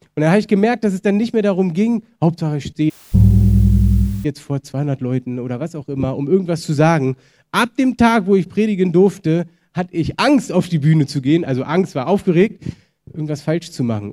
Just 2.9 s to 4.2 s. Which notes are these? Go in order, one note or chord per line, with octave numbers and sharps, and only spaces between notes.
B1 G#2 F#3 G3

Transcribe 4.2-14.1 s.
jetzt vor 200 Leuten oder was auch immer, um irgendwas zu sagen. Ab dem Tag, wo ich predigen durfte, hatte ich Angst, auf die Bühne zu gehen. Also Angst war aufgeregt, irgendwas falsch zu machen.